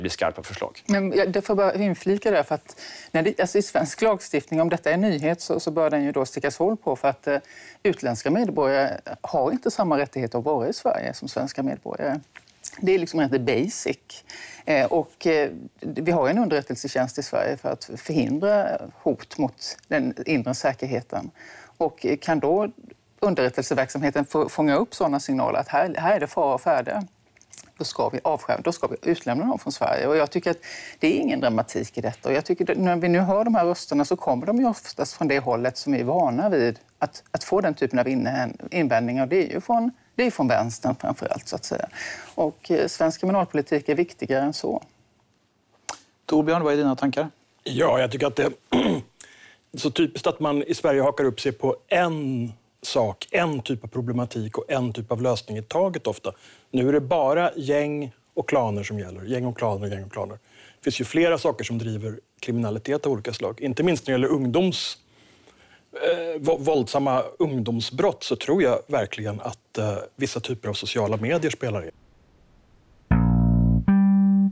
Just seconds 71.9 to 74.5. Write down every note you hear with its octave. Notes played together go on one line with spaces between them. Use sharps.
A#1
G3